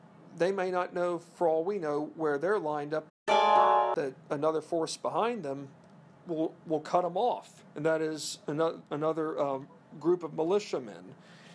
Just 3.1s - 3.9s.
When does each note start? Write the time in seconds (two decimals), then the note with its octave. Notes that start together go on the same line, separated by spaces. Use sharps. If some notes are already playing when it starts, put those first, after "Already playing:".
3.28 G#3 A4 D5 F5 G#5
3.55 F#3